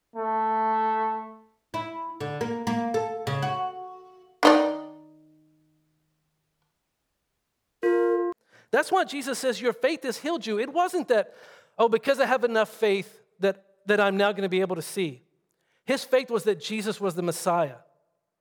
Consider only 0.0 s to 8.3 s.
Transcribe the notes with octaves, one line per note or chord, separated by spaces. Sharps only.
A3
E4
D3
A#3
A#3
A4
C#3
F#4
D#3 D#4 D5
F4 A#4